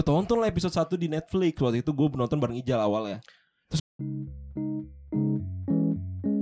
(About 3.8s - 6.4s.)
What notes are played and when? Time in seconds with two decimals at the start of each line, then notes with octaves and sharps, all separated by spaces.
3.99 C#3 G#3 D#4
4.27 C#2
4.55 C#3 G#3 D#4
4.84 C#2
5.12 C#3 G#3 D#4
5.40 F#2
5.68 E3 G#3 C#4
5.96 F#2
6.24 G#3 C#4